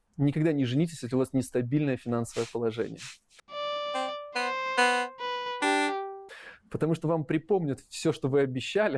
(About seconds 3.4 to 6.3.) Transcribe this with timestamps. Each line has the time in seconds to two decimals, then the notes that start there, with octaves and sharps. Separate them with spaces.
3.52 D5
3.94 C4
4.36 B3 C5
4.78 B3
5.20 B4
5.62 D4 G4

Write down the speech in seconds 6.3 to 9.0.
потому что вам припомнят все, что вы обещали.